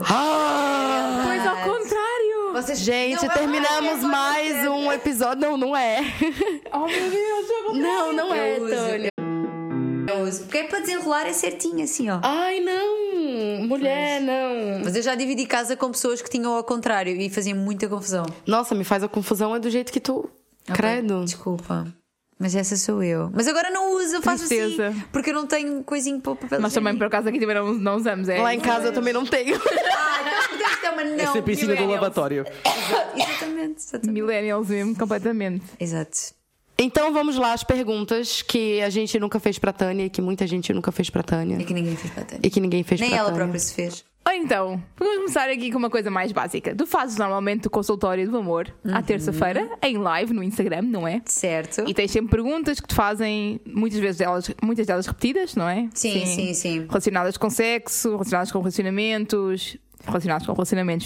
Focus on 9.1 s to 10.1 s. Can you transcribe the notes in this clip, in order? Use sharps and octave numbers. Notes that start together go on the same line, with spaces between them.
E3
E3
C3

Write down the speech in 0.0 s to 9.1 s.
Ah! Contrário. Vocês Gente, Não, é terminamos verdade, mais um episódio. Não, não é. Oh meu Deus, contrário. Não, não é, Eu uso, Tânia.